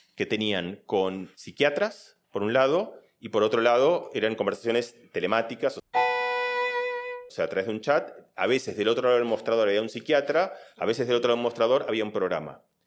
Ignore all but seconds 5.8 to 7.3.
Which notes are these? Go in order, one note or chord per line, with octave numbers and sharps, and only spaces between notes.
B4 F#5 A5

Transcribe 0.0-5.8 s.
que tenían con psiquiatras, por un lado, y por otro lado eran conversaciones telemáticas, o